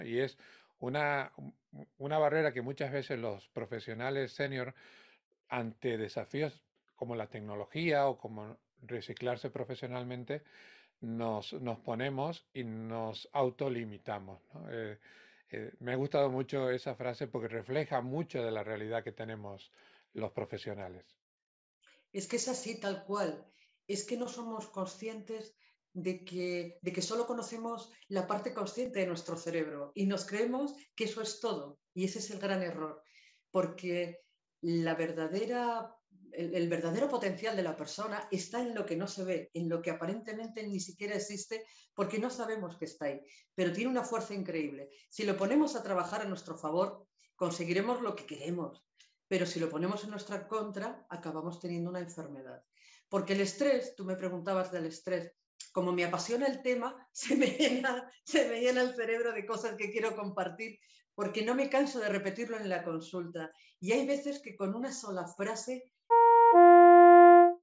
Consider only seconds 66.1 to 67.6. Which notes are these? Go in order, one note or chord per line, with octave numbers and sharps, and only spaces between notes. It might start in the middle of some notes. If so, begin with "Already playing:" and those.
Already playing: A#4
F4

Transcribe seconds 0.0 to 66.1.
Y es una, una barrera que muchas veces los profesionales senior ante desafíos como la tecnología o como reciclarse profesionalmente, nos, nos ponemos y nos autolimitamos. ¿no? Eh, eh, me ha gustado mucho esa frase porque refleja mucho de la realidad que tenemos los profesionales. Es que es así, tal cual. Es que no somos conscientes de que, de que solo conocemos la parte consciente de nuestro cerebro y nos creemos que eso es todo. Y ese es el gran error, porque la verdadera, el, el, verdadero potencial de la persona está en lo que no se ve, en lo que aparentemente ni siquiera existe, porque no sabemos que está ahí, pero tiene una fuerza increíble. Si lo ponemos a trabajar a nuestro favor, conseguiremos lo que queremos, pero si lo ponemos en nuestra contra, acabamos teniendo una enfermedad. Porque el estrés, tú me preguntabas del estrés, como me apasiona el tema, se me, llena, se me llena el cerebro de cosas que quiero compartir, porque no me canso de repetirlo en la consulta. Y hay veces que con una sola frase